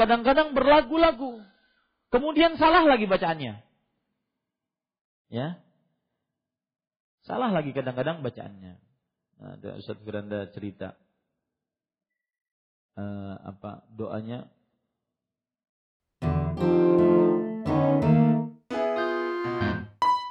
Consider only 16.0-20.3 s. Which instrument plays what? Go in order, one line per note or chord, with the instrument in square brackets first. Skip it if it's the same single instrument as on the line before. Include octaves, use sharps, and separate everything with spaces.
[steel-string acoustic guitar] E2 B2 D3
[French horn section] D3 D#3 F3 [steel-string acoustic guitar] C4 G4
[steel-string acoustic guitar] A3
[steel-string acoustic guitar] D3 B3 D#4 [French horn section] D#3 C#4
[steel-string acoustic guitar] D#3 A3 D#4 [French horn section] A#3
[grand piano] B3 E4 G#4
[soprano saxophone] F4 [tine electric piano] D#6 G6
[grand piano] B2
[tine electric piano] E2 G6 [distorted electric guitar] G#2
[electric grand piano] B5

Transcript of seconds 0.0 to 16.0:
kadang-kadang berlagu-lagu. Kemudian salah lagi bacaannya. Ya. Salah lagi kadang-kadang bacaannya. Nah, ada Ustaz Firanda cerita uh, apa doanya